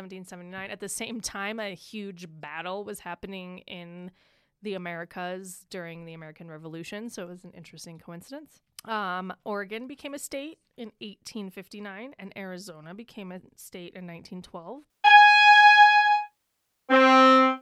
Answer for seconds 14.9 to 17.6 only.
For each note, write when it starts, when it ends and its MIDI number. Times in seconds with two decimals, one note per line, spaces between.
15.05 16.20 80
16.91 17.50 60